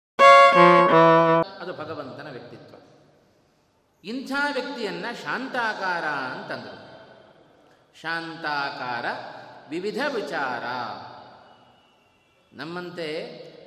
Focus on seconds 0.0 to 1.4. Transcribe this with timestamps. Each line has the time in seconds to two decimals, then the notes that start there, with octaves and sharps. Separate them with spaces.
0.19 C#5 F5
0.54 F3 C#5
0.90 E3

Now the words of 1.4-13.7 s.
ಅದು ಭಗವಂತನ ವ್ಯಕ್ತಿತ್ವ. ಇಂಥ ವ್ಯಕ್ತಿಯನ್ನ ಶಾಂತಾಕಾರ ಅಂತಂದರು. ಶಾಂತಾಕಾರ ವಿವಿಧ ವಿಚಾರ. ನಮ್ಮಂತೆ